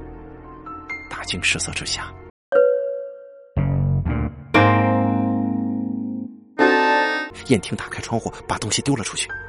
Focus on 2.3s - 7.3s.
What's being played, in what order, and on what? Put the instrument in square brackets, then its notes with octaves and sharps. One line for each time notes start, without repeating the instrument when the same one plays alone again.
[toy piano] B4 C#5
[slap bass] F#1 C#3
D2 A#2
[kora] G#2 A#3 C4 G5
[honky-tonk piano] C4 D4 F#4 [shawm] D#4 [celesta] A4 [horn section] C5 A5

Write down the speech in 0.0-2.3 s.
大惊失色之下，